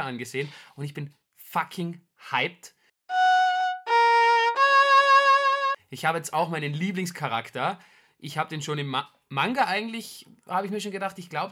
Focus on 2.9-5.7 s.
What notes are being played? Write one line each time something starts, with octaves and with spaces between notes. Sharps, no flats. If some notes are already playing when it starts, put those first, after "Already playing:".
F#5
A#4
C#5